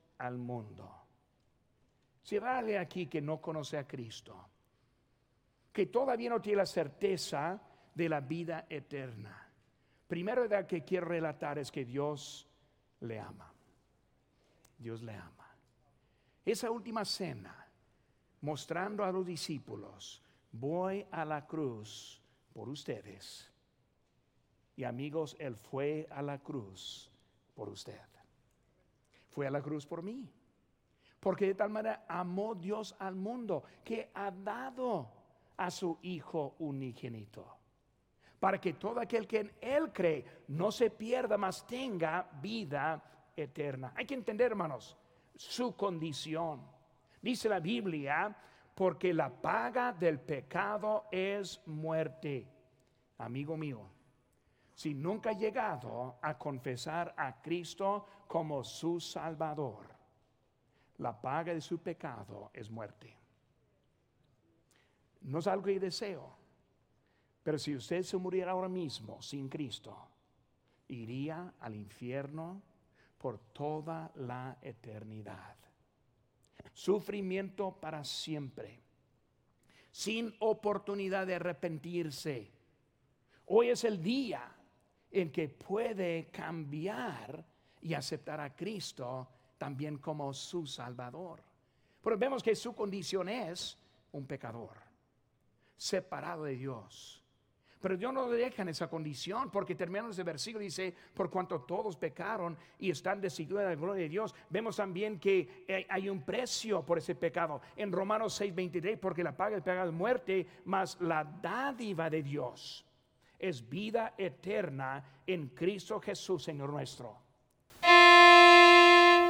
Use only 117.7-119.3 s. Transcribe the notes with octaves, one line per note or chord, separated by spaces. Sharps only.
F4 E5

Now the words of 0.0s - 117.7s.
al mundo. Si vale aquí que no conoce a Cristo, que todavía no tiene la certeza de la vida eterna, Primero de que quiero relatar es que Dios le ama. Dios le ama. Esa última cena, mostrando a los discípulos, voy a la cruz por ustedes. Y amigos, Él fue a la cruz por usted. Fue a la cruz por mí. Porque de tal manera amó Dios al mundo que ha dado a su Hijo unigénito para que todo aquel que en Él cree no se pierda, mas tenga vida eterna. Hay que entender, hermanos, su condición. Dice la Biblia, porque la paga del pecado es muerte. Amigo mío, si nunca ha llegado a confesar a Cristo como su Salvador, la paga de su pecado es muerte. No es algo que deseo pero si usted se muriera ahora mismo sin Cristo, iría al infierno por toda la eternidad. Sufrimiento para siempre, sin oportunidad de arrepentirse. Hoy es el día en que puede cambiar y aceptar a Cristo también como su Salvador. Pero vemos que su condición es un pecador, separado de Dios. Pero Dios no lo deja en esa condición, porque terminando ese versículo dice, por cuanto todos pecaron y están destituidos de la gloria de Dios, vemos también que hay un precio por ese pecado. En Romanos 6:23, porque la paga del pecado es muerte, mas la dádiva de Dios es vida eterna en Cristo Jesús, Señor nuestro.